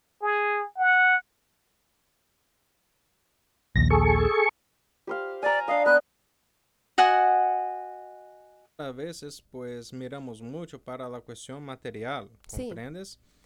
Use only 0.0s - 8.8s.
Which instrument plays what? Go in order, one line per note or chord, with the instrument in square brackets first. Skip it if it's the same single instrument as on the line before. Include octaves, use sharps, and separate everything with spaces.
[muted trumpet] G#4
F#5
[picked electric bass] A#1 D#2 [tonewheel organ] A#6
[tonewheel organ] G#4 A4 C#6
[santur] G4 C5 F5
[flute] D5 [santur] G#5 A#5
[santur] D4 D#5 [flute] F5
[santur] B3 [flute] F#6
[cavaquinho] F#4 D#5 F#5 G#5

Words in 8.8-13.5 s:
a veces pues miramos mucho para la cuestión material, ¿comprendes?